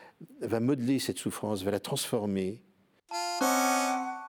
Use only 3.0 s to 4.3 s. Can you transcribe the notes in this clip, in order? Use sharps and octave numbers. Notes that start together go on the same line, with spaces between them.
F4 A5
C4 C#4 D#5 F#5 A5 C#6 D6 F#6